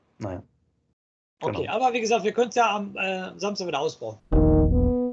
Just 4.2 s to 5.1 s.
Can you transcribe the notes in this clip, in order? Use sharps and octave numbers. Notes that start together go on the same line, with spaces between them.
E1 A#1 D#3
B3